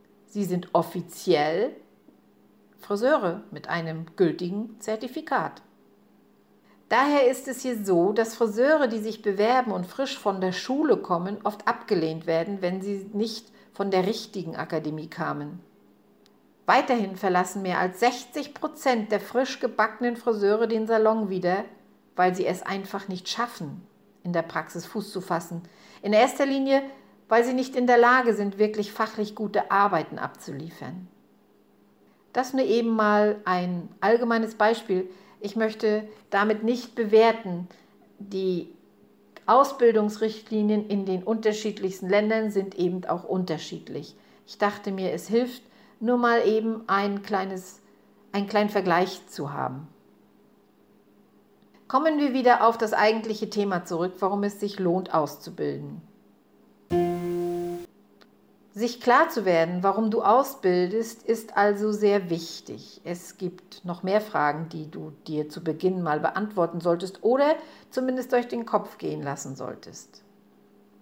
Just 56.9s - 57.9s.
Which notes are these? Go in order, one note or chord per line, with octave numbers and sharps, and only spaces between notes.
F3 F4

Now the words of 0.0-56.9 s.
Sie sind offiziell Friseure mit einem gültigen Zertifikat. Daher ist es hier so, dass Friseure, die sich bewerben und frisch von der Schule kommen, oft abgelehnt werden, wenn sie nicht von der richtigen Akademie kamen. Weiterhin verlassen mehr als 60 Prozent der frisch gebackenen Friseure den Salon wieder, weil sie es einfach nicht schaffen, in der Praxis Fuß zu fassen. In erster Linie, weil sie nicht in der Lage sind, wirklich fachlich gute Arbeiten abzuliefern. Das nur eben mal ein allgemeines Beispiel. Ich möchte damit nicht bewerten. Die Ausbildungsrichtlinien in den unterschiedlichsten Ländern sind eben auch unterschiedlich. Ich dachte mir, es hilft, nur mal eben ein kleines, einen kleinen Vergleich zu haben. Kommen wir wieder auf das eigentliche Thema zurück, warum es sich lohnt auszubilden.